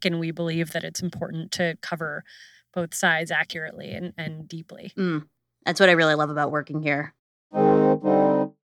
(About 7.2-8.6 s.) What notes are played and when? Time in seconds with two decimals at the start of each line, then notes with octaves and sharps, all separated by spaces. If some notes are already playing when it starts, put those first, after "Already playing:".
7.53 G#2 D#3 G#3 C4 D#4
8.03 D3 G3 C4 D#4